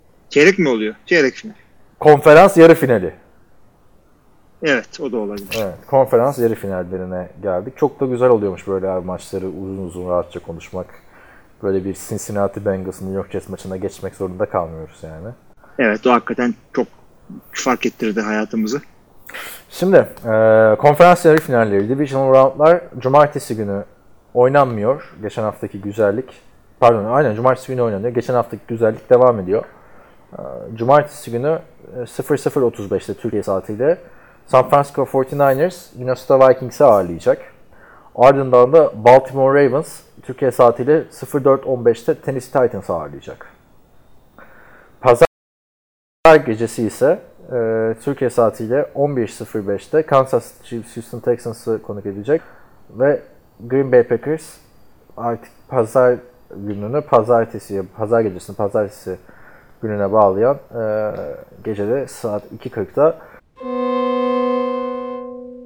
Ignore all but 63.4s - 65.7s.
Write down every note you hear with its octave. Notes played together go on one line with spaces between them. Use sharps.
B3 C5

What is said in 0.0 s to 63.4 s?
Çeyrek mi oluyor? Çeyrek final. Konferans yarı finali. Evet o da olabilir. Evet, konferans yarı finallerine geldik. Çok da güzel oluyormuş böyle abi maçları uzun uzun rahatça konuşmak. Böyle bir Cincinnati Bengals New York Jets maçına geçmek zorunda kalmıyoruz yani. Evet o hakikaten çok fark ettirdi hayatımızı. Şimdi e, konferans yarı finalleri, divisional roundlar cumartesi günü oynanmıyor. Geçen haftaki güzellik, pardon aynen cumartesi günü oynanıyor. Geçen haftaki güzellik devam ediyor. E, cumartesi günü e, 00.35'te Türkiye saatiyle San Francisco 49ers Minnesota Vikings'i ağırlayacak. Ardından da Baltimore Ravens Türkiye saatiyle 04.15'te Tennessee Titans'ı ağırlayacak. Pazar gecesi ise e, Türkiye saatiyle 11.05'te Kansas Chiefs Houston Texans'ı konuk edecek ve Green Bay Packers artık pazar gününü pazartesiye, pazar gecesini pazartesi gününe bağlayan e, gecede saat 2.40'da